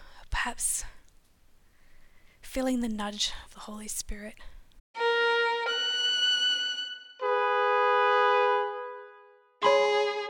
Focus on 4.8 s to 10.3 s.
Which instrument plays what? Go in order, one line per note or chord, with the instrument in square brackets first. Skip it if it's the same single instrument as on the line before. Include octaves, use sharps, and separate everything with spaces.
[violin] A#4
F#6
[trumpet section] G#4 B4
[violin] G#4 [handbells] C#5 B5 C6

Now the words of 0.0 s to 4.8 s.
perhaps feeling the nudge of the Holy Spirit,